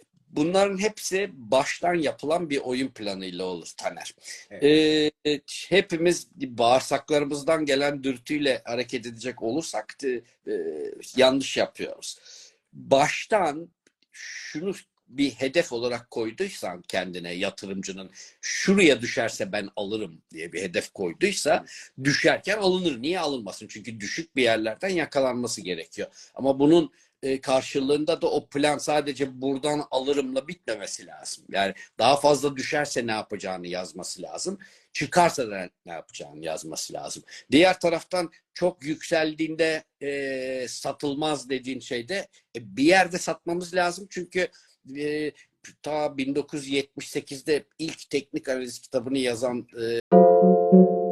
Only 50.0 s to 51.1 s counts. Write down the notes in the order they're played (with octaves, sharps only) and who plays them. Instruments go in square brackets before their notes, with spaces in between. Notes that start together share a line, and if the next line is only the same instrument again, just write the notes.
[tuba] F#3 [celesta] F4 A4 C5 F5
[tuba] F#3
F#3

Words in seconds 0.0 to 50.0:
bunların hepsi baştan yapılan bir oyun planıyla olur Taner. Ee, hepimiz bağırsaklarımızdan gelen dürtüyle hareket edecek olursak e, yanlış yapıyoruz. Baştan şunu bir hedef olarak koyduysan kendine yatırımcının şuraya düşerse ben alırım diye bir hedef koyduysa düşerken alınır. Niye alınmasın? Çünkü düşük bir yerlerden yakalanması gerekiyor. Ama bunun e, karşılığında da o plan sadece buradan alırımla bitmemesi lazım. Yani daha fazla düşerse ne yapacağını yazması lazım. Çıkarsa da ne yapacağını yazması lazım. Diğer taraftan çok yükseldiğinde e, satılmaz dediğin şeyde e, bir yerde satmamız lazım. Çünkü e, ta 1978'de ilk teknik analiz kitabını yazan e,